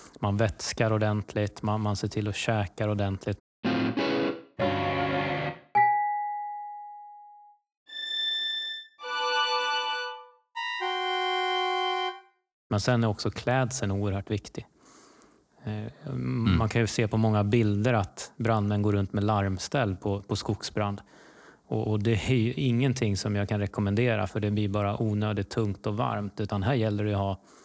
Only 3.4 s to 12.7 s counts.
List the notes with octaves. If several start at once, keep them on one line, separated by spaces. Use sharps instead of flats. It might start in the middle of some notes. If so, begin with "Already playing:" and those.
A2 F#3 C4 F4
C#4 E4 G#4 A4 B4 C#5
D2 G2 C#4 F4 F#4 C#5
G#5 B6
A6
B4 A5 D6 F#6
A#5 B5
F#4 G5 C6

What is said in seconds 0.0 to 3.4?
man vätskar ordentligt, man, man ser till att käka ordentligt.